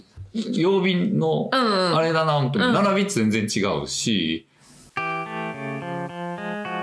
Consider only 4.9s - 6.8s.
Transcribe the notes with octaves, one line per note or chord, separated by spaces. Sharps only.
E3 G4
A3
C#3
F3
F3
G#3
F3 F#4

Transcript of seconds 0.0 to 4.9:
曜日の。あれだな、本当にうん並び全然違うし、